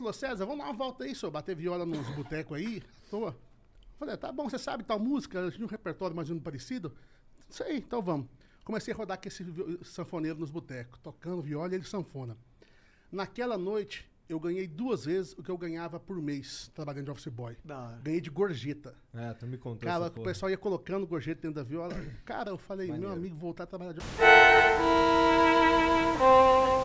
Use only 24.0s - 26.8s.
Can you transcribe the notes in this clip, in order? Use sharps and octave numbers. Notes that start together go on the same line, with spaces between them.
F4 A4 A#4 E5 F#5 G5
E4 A#4
C4